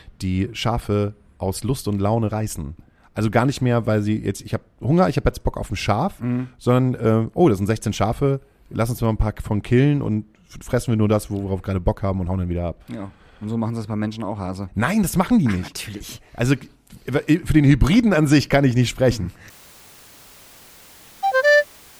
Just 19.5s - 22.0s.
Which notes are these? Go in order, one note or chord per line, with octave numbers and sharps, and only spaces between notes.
G5
C5
D5